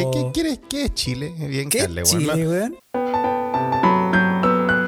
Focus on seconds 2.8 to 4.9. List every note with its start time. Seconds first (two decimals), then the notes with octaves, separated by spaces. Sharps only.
2.94 B3 G5
3.14 A5
3.24 B3 G5
3.54 C3 A5
3.72 A5
3.83 F#3 B5
4.13 F#3 G6
4.43 B3 E6
4.69 F#6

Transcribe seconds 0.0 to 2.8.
¿Qué, qué, quieres- qué es Chile? Bien, ¿Qué Carle. Chile, weón?